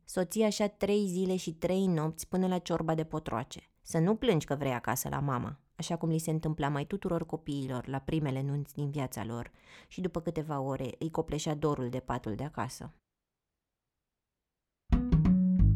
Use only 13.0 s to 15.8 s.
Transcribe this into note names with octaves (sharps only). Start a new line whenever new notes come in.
B3
D#3
F#3
G#1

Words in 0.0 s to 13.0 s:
Soții așa trei zile și trei nopți până la ciorba de potroace. Să nu plângi că vrei acasă la mama, așa cum li se întâmpla mai tuturor copiilor la primele nunți din viața lor și după câteva ore îi copleșea dorul de patul de acasă.